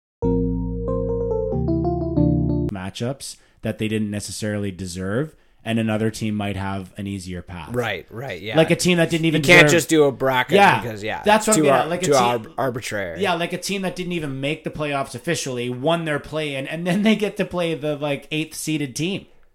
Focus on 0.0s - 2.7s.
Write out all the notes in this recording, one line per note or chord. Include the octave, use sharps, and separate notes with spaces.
A1 A2 F3 C4 A#4
A1 A2 F3 C4 C5
A#4
A#4
A4
D2 C3 E3 A#3 G4
E4
F4
E4
D2 C3 E3 A#3 D4
D4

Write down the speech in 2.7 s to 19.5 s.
matchups that they didn't necessarily deserve and another team might have an easier path Right, right, yeah. like a team that didn't even you can't deserve- just do a bracket Yeah, because yeah, that's what too I'm getting ar- like a too team- ar- arbitrary. Yeah, like a team that didn't even make the playoffs officially won their play in, and then they get to play the like eighth seeded team